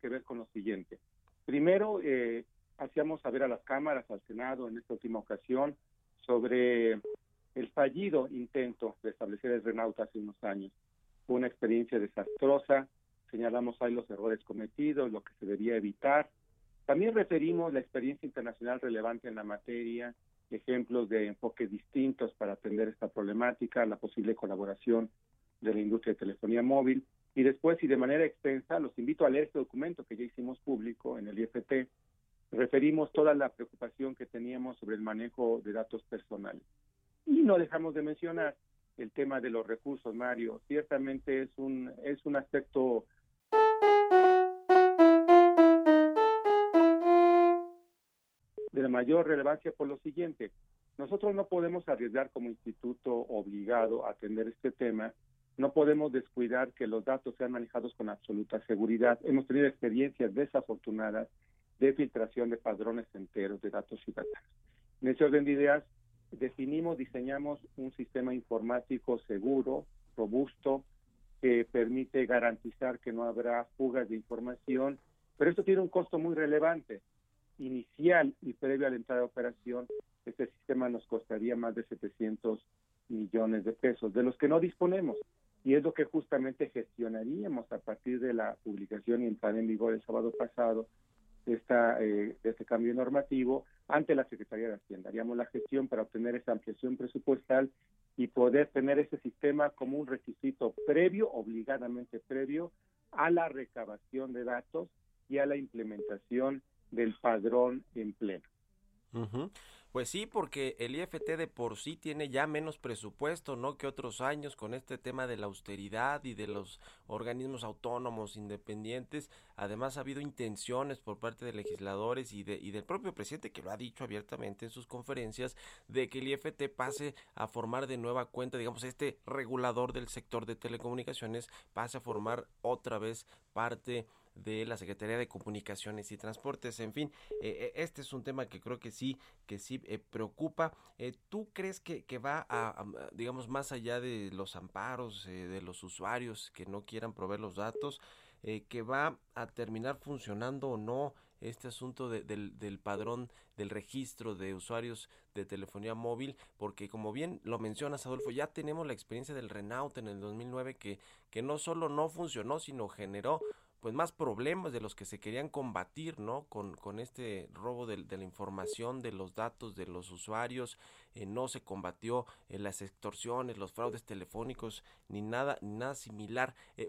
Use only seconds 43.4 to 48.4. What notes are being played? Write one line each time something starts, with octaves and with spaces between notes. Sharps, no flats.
A4
G#4
F#4
F#4
E4
F4
E4
D#4
A4
G#4
E4
F4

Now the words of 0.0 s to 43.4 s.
que ver con lo siguiente. Primero, eh, hacíamos saber a las cámaras, al Senado en esta última ocasión, sobre el fallido intento de establecer el Renauta hace unos años. Fue una experiencia desastrosa, señalamos ahí los errores cometidos, lo que se debía evitar. También referimos la experiencia internacional relevante en la materia, ejemplos de enfoques distintos para atender esta problemática, la posible colaboración de la industria de telefonía móvil. Y después, y de manera extensa, los invito a leer este documento que ya hicimos público en el IFT. Referimos toda la preocupación que teníamos sobre el manejo de datos personales. Y no dejamos de mencionar el tema de los recursos, Mario. Ciertamente es un, es un aspecto